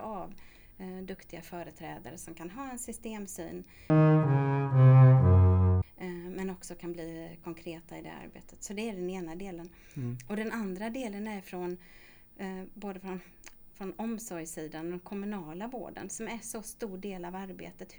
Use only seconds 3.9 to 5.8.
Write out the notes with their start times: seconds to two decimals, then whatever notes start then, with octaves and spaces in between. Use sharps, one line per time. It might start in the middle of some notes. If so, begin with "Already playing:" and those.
Already playing: D#3
4.26 C#3
4.74 C3
5.22 F#2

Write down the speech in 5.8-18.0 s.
men också kan bli konkreta i det arbetet. Så det är den ena delen. Mm. Och den andra delen är från både från från omsorgssidan, den kommunala vården som är så stor del av arbetet.